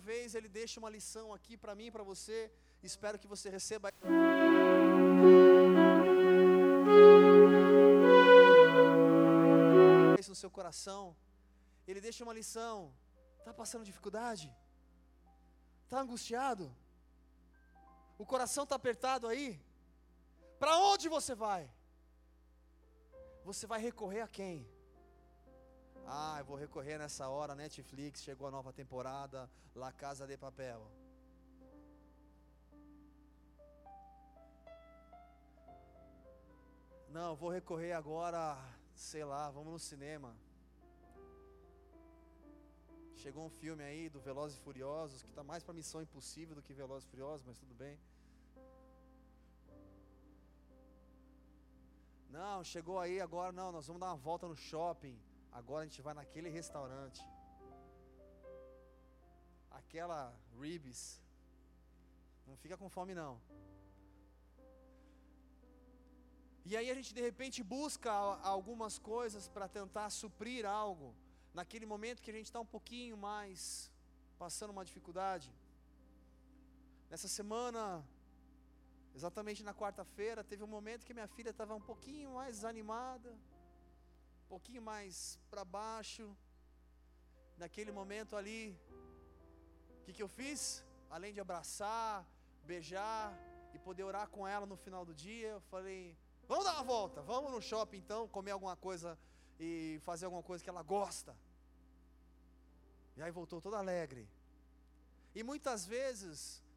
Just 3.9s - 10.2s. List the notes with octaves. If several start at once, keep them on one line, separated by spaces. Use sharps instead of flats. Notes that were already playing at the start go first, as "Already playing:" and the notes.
F#3 C#4 E4
F#4
E4
F#4
F#3 C#4
G#4
G#4
B4
E3 C#4
F#4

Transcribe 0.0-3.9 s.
vez ele deixa uma lição aqui para mim e para você. Espero que você receba